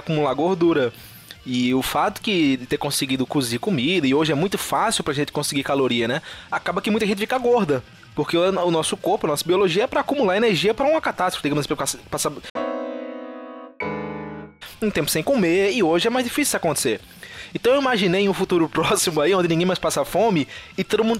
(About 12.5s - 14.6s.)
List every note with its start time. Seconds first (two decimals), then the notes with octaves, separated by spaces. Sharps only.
12.55 B3 C4 D#4 C#5 E5
13.80 D#2 G#3 D4 A4 B4 C#7